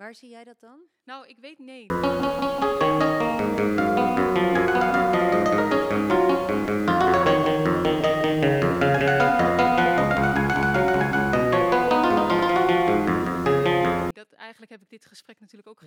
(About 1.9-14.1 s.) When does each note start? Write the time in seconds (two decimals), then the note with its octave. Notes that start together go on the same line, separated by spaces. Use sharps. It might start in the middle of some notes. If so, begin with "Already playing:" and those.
Already playing: F2 B4
2.04 C#4
2.23 C#4
2.42 C#4
2.62 C#4 G#4
2.81 D#3 C#5
3.01 C#4 D#5
3.20 A#3
3.39 G#2
3.58 G#2
3.78 F#2 F5
3.97 B3
4.17 F#2
4.36 F3
4.55 F#2 G#5
4.68 F#5
4.75 B3
4.81 F5
4.94 F#2 F5
5.13 F3 D#5
5.32 G#2 D#5
5.46 D#5
5.53 G#2
5.58 A#4
5.71 C#4 G#4
5.91 G#2
6.10 F#3 F4
6.29 C#4
6.49 G#2
6.68 G#2
6.88 F2 F4
7.01 F#4
7.07 F2
7.14 C#5
7.26 D#3 C#5
7.46 D#3
7.66 F2
7.85 D#3
8.04 D#3 D#5
8.24 D#3
8.43 C#3
8.62 F2
8.81 C#3 F5
8.94 G#5
9.01 C#3
9.08 F#5
9.20 B3 F5
9.39 F2 D#5
9.59 B3 F5
9.78 F3 F#5
9.98 C#2 D#5
10.11 F5
10.17 C#2
10.23 F#5
10.36 C#2 G#5
10.50 F#5
10.56 C#2
10.63 F#5
10.74 F#3 F5
10.88 F#5
10.94 C#2
11.01 G#5
11.13 C#2 F#5
11.33 B2 D#5
11.52 F3 C#5
11.72 B3 B4
11.91 B3 D#4
12.04 F4
12.10 G#2
12.17 D#4
12.30 F3 F4
12.42 F4
12.49 F3
12.56 F#4
12.69 F3
12.88 G#2
13.07 F2
13.26 F2
13.46 C#3 G#4
13.66 F3
13.85 F2